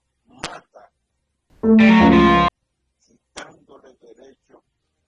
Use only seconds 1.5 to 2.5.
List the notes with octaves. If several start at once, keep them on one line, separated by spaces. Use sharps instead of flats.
A3
G3
F#3
C#2
F3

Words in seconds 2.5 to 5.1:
quitándole derecho